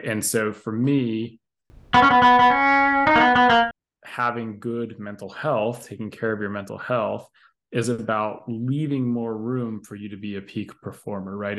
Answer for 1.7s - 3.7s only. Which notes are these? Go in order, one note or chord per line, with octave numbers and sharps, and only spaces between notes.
B3
C#4
B3
B3
B3
C#4
D#4
A#3
B3
B3
A#3